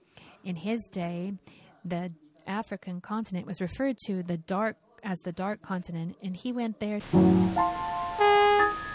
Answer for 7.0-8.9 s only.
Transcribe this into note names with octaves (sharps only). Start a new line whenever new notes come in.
A1 F#2 F#3
F5 A5 C6
G#4
D#6 G#6 A6